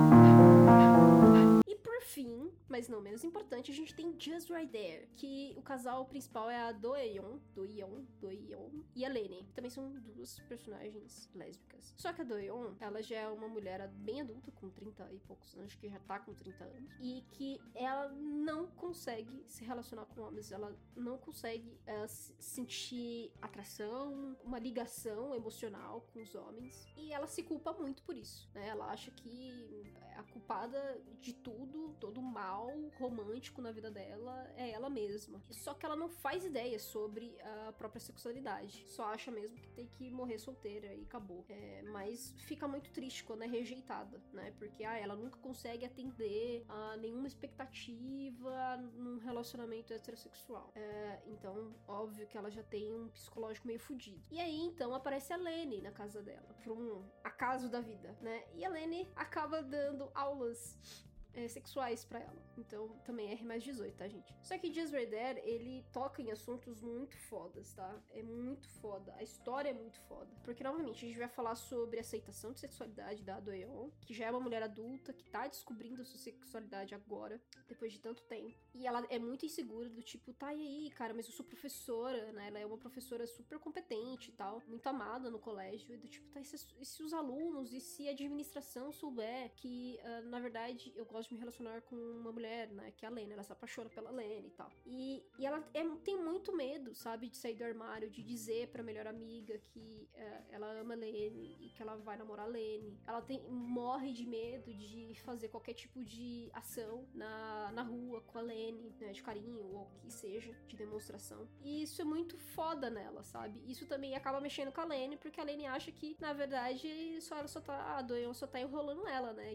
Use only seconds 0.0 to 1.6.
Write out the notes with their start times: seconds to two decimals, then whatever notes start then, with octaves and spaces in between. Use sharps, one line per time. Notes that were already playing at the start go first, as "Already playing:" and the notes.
Already playing: D#3 A#3
0.12 A#2
0.39 F3
0.67 A#3
0.94 E3
1.22 A3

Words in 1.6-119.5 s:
E por fim, mas não menos importante, a gente tem Just Right There, que o casal principal é a Doeon, Doeon, Doeon e a Lene. Também são duas personagens lésbicas. Só que a Doeon, ela já é uma mulher bem adulta, com 30 e poucos anos, que já tá com 30 anos, e que ela não consegue se relacionar com homens, ela não consegue uh, sentir atração, uma ligação emocional com os homens, e ela se culpa muito por isso, né? Ela acha que a culpada de tudo, todo mal romântico na vida dela é ela mesma. Só que ela não faz ideia sobre própria sexualidade. Só acha mesmo que tem que morrer solteira e acabou. É, mas fica muito triste quando é rejeitada, né? Porque ah, ela nunca consegue atender a nenhuma expectativa num relacionamento heterossexual. É, então, óbvio que ela já tem um psicológico meio fudido. E aí, então, aparece a Lene na casa dela, por um acaso da vida, né? E a Lene acaba dando aulas é, sexuais para ela. Então também R mais 18, tá, gente? Só que Just Right There, ele toca em assuntos muito fodas, tá? É muito foda. A história é muito foda. Porque, novamente, a gente vai falar sobre aceitação de sexualidade da Doeon, que já é uma mulher adulta que tá descobrindo sua sexualidade agora, depois de tanto tempo. E ela é muito insegura, do tipo, tá, e aí, cara, mas eu sou professora, né? Ela é uma professora super competente e tal, muito amada no colégio. E do tipo, tá, e se, e se os alunos e se a administração souber que, uh, na verdade, eu gosto de me relacionar com uma mulher, né? Que é a Lene, ela se apaixona pela Lene e tal. E, e ela é, tem muito medo, sabe? De sair do armário, de dizer pra melhor amiga que uh, ela ama a Lene e que ela vai namorar a Lene. Ela tem, morre de medo de fazer qualquer tipo de ação na, na rua com a Lene, né? De carinho ou o que seja, de demonstração. E isso é muito foda nela, sabe? Isso também acaba mexendo com a Lene, porque a Lene acha que, na verdade, só ela só tá. A só tá enrolando ela, né?